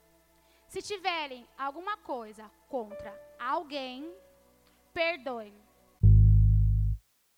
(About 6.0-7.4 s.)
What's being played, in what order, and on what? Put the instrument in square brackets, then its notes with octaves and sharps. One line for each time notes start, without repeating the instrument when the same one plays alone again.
[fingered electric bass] G#1